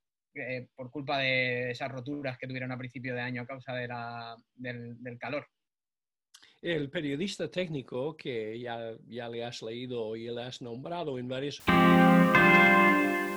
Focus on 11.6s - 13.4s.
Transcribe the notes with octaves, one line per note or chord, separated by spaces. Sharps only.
F3 G#3 C4 G4
G3 D4 F4 C5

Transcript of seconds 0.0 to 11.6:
eh, por culpa de esas roturas que tuvieron a principio de año a causa del calor? El periodista técnico que ya, ya le has leído y le has nombrado en varias